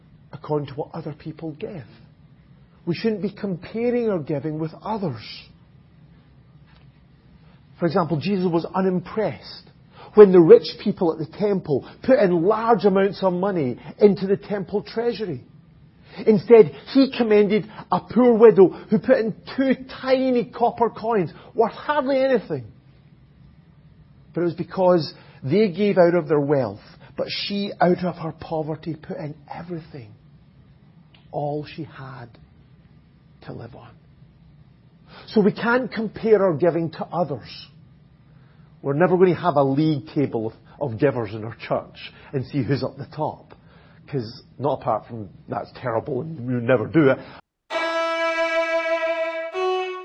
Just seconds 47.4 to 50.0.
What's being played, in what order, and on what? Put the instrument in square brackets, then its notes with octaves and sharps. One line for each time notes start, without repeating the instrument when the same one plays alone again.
[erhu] E4
F#4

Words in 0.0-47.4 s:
according to what other people give. We shouldn't be comparing our giving with others. For example, Jesus was unimpressed when the rich people at the temple put in large amounts of money into the temple treasury. Instead, he commended a poor widow who put in two tiny copper coins worth hardly anything. But it was because they gave out of their wealth, but she, out of her poverty, put in everything, all she had to live on. So we can't compare our giving to others. We're never going to have a league table of, of givers in our church and see who's up the top. Because, not apart from that's terrible and would never do it,